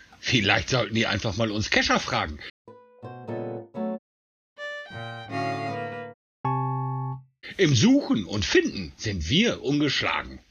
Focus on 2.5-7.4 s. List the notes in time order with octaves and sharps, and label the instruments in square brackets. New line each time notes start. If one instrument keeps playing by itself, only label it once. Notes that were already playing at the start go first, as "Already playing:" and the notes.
[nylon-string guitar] B4
B2 C5
A#2 C#3 G3 B3 A4 D#5
F#3 A3 B3 C#4
[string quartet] D5
A#2 G5
A2 D3 C#4 F#4 F5 D#6
A#3 B4
[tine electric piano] C3 G#5 A5 C#6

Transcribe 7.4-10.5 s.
Im Suchen und Finden sind wir ungeschlagen.